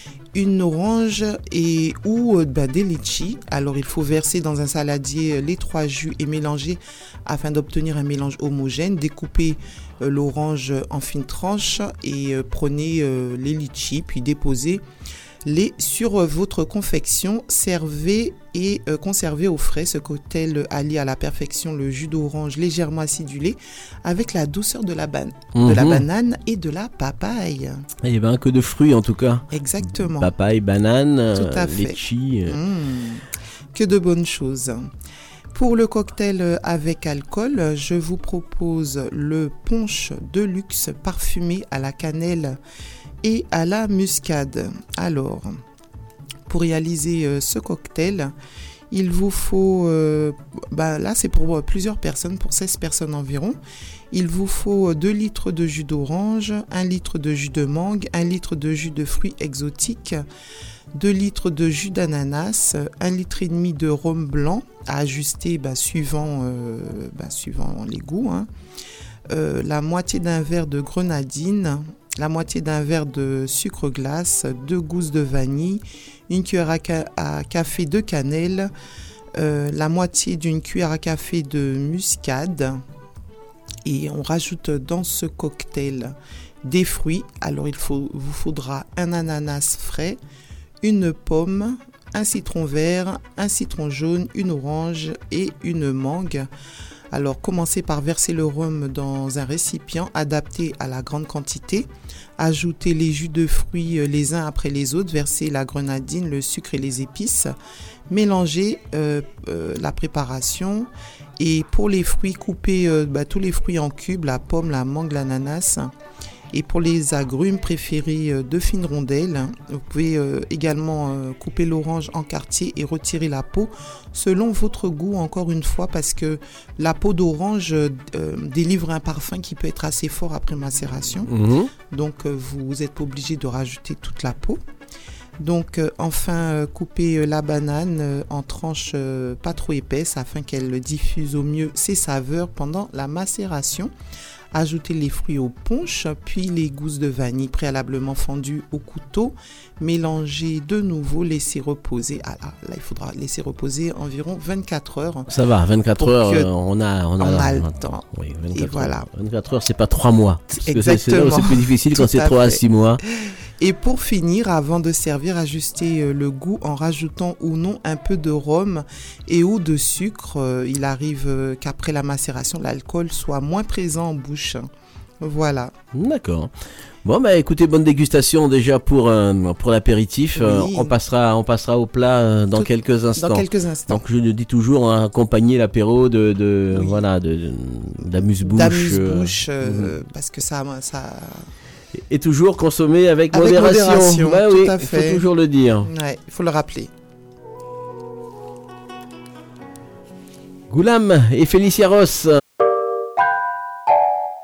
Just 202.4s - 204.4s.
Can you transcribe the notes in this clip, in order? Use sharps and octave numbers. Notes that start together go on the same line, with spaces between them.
G4 A#4 D5 F5 D6
F5 G5 B5 F#6 G6
D5 E5 F#5 G#5 A5